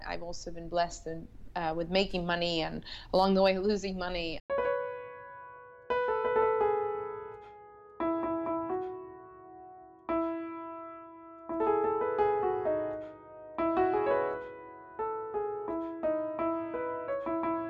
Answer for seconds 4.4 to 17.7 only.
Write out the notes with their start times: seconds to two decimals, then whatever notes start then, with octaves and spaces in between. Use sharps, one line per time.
4.50 C#5
4.58 B4
4.65 C#5
5.90 B4
6.08 A4
6.25 B4
6.36 A4
6.42 B4
6.61 G#4
8.00 E4
8.23 E4
8.46 E4
8.69 F#4
10.09 E4
11.49 E4
11.60 A4
11.67 G#4
11.84 A4
12.01 B4
12.18 G#4
12.43 F#4
12.65 D#4
13.58 E4
13.77 F#4
13.93 G#4
14.06 C#5
14.11 B4
14.99 A4
15.34 G#4
15.68 E4
16.03 D#4
16.39 E4
16.74 B4
17.08 C#5
17.26 E4
17.43 E4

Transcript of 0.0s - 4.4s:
I've also been blessed in, uh, with making money and along the way losing money.